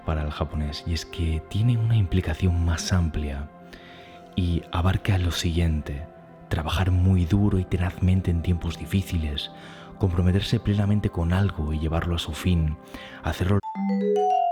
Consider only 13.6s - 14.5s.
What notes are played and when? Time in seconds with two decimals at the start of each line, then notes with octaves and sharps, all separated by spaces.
13.63 A5
13.75 G3
13.89 B4
14.01 G#4
14.16 F#5
14.30 F5